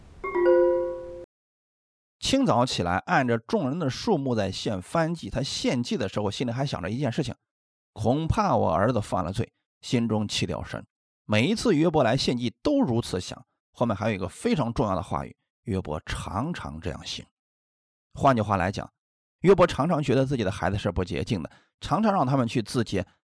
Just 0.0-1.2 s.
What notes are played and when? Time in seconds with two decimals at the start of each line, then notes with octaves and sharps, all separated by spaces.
0.24 G4
0.35 F4
0.46 C5